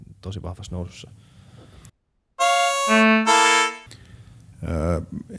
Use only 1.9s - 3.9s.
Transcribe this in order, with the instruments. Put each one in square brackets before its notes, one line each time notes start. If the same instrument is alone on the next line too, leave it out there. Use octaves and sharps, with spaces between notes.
[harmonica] C#5 [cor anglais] F5
[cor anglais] A3
[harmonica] A#3 A4 [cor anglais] E4